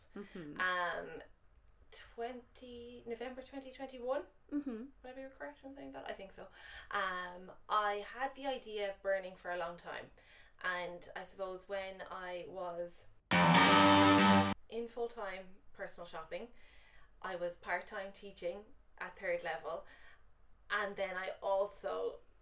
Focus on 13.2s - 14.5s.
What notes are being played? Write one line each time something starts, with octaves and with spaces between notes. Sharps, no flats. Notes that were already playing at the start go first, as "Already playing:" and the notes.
F2
E2
F#2
G2
G2